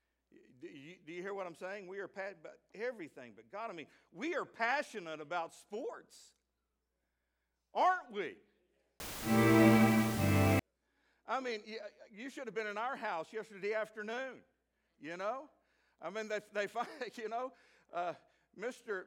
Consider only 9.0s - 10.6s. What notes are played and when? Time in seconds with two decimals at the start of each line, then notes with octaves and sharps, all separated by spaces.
9.25 A#2 A3 E4 G4
10.14 G2 D3 G3 C4 E4